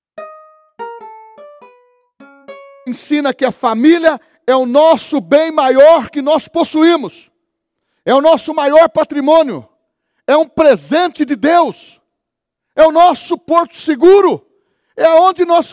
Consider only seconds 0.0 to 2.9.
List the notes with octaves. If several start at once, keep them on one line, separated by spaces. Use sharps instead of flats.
D#5
A#4
A4
D5
B4
C#4
C#5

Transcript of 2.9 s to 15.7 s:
ensina que a família é o nosso bem maior que nós possuímos, é o nosso maior patrimônio, é um presente de Deus, é o nosso porto seguro é onde nós